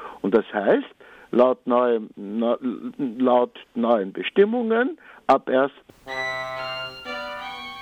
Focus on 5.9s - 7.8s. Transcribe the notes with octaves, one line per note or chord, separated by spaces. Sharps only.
C3 B6
F6
B3 D5 F6
G5 C#6